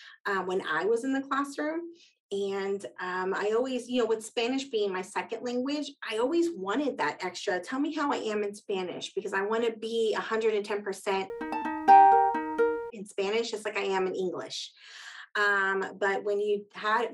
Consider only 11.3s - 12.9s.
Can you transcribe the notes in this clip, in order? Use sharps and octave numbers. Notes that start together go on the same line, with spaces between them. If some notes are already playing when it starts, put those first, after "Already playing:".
Already playing: A#4
D#4
A5
D#4
G4 A#5
A#4
D#4
A#4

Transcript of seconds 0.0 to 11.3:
uh, when I was in the classroom. And um, I always, you know, with Spanish being my second language, I always wanted that extra. Tell me how I am in Spanish because I want to be 110%